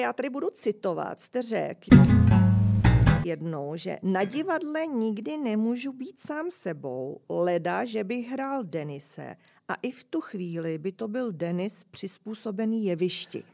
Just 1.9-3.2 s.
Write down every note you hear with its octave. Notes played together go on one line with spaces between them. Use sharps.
C3 F#3 A#3 B3
F2 A#2 G#3 B3
G#2 F#3
A#1 G#2 C3
G1 D#2 G#2 G3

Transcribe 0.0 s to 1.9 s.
já tady budu citovat, jste řekl